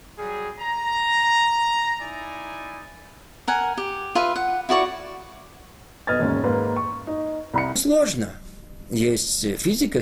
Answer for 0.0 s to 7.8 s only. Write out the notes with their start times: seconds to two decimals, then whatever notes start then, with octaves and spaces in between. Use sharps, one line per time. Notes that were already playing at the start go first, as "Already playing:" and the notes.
0.18 F#3 G3 G#4
0.60 A#5
2.01 D#4 E4 D5 G#5
3.48 A#4 F#5 G#5
3.78 G4
4.15 F4 B4 E5
4.36 F#5
4.69 E4 F#4 D5 C#6
6.07 B1 B4 D#5 F6 G#6 A6
6.19 E1 D#2 G#2 C#4
6.44 G#2 A#3 B4
6.76 C#6
7.07 D#4
7.53 C2 B5 C#7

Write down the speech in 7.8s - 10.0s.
сложно. Есть физика,